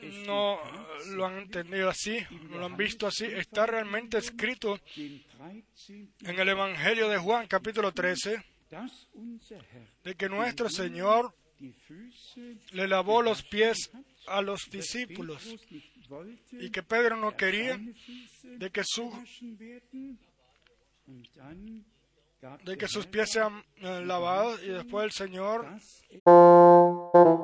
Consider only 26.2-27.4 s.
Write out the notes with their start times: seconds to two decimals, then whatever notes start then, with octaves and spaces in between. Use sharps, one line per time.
26.27 F3
27.14 F3
27.25 E3